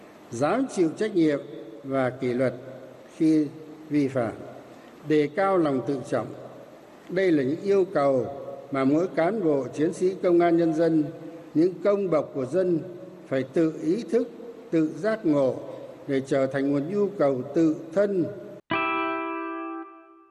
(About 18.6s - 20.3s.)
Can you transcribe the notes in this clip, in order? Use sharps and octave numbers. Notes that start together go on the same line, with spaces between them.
E4 G4 E5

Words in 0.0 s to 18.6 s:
dám chịu trách nhiệm và kỷ luật khi vi phạm, đề cao lòng tự trọng. Đây là những yêu cầu mà mỗi cán bộ chiến sĩ công an nhân dân, những công bậc của dân phải tự ý thức, tự giác ngộ để trở thành một nhu cầu tự thân